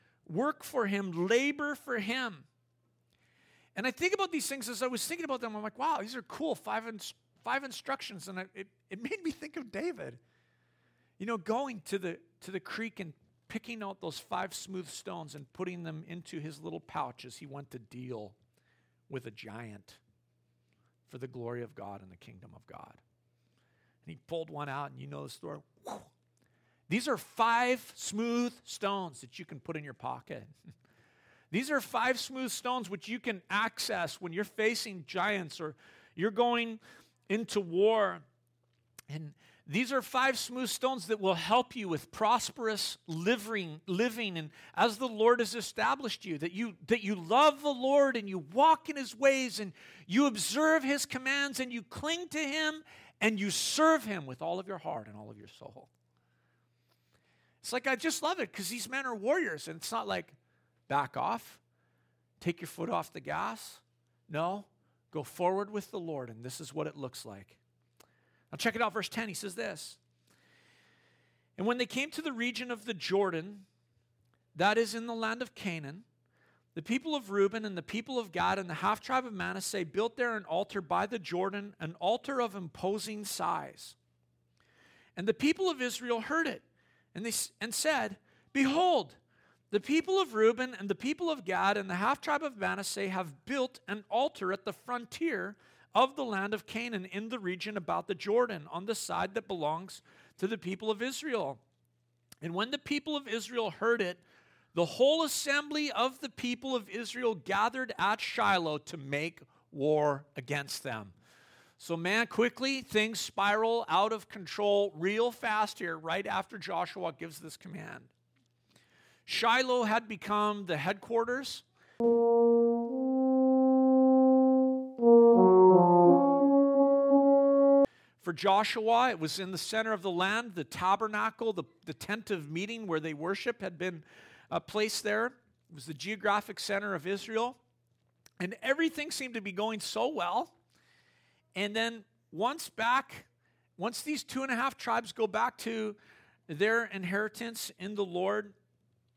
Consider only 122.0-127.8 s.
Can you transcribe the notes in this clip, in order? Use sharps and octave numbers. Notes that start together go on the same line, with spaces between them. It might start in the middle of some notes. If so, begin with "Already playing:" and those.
Already playing: A#3
C4
A#3
F#3
F3
C#4
C#4
C#4
C#4